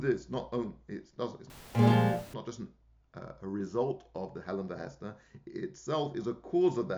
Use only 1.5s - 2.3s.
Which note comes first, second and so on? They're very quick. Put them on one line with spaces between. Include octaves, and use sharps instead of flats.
A#2 G#3 G3 F3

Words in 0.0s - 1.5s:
this, not only, it's, it's